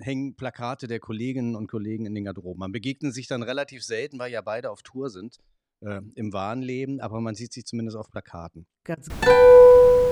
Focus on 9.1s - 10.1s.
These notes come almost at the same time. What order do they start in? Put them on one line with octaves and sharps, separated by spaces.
A5 B4 G5